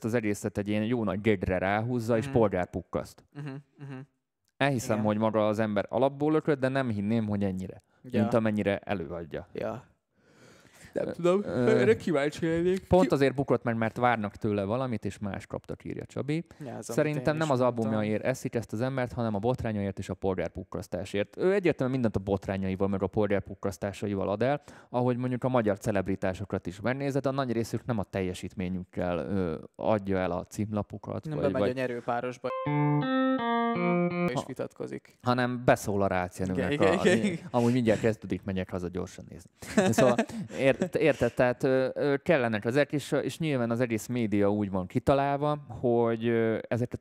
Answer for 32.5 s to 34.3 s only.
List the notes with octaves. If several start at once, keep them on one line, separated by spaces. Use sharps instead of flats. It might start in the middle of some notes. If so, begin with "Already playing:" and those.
Already playing: C5
D3
C4
A#3
F3
F3